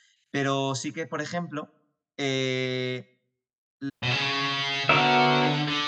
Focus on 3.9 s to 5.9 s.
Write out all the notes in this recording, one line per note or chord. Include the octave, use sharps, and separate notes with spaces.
B2
C#3
D3 B3 F#4 A#4 C#5 E5
D3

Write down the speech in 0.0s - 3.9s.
Pero sí que, por ejemplo, eh,